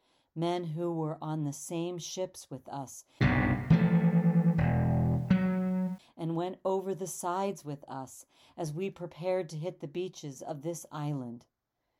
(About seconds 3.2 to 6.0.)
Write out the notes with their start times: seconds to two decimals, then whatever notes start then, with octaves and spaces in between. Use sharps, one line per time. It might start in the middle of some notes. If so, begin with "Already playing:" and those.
3.21 F#1 B1 G2 C3
3.70 E3 F3 A3
4.58 E1
5.30 F#3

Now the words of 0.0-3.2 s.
Men who were on the same ships with us